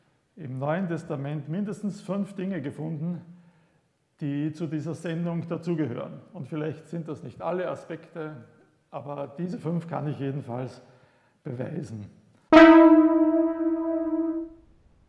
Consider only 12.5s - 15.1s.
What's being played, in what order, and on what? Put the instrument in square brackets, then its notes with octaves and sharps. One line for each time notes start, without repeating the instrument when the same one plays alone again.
[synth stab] D#4 E4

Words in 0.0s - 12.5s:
im Neuen Testament mindestens fünf Dinge gefunden, die zu dieser Sendung dazugehören. Und vielleicht sind das nicht alle Aspekte, aber diese fünf kann ich jedenfalls beweisen